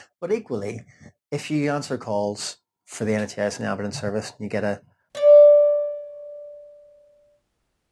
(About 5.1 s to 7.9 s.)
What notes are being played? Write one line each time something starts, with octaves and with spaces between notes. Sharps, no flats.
C#5 D5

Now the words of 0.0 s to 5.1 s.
But equally, if you answer calls for the NHS and ambulance service, and you get a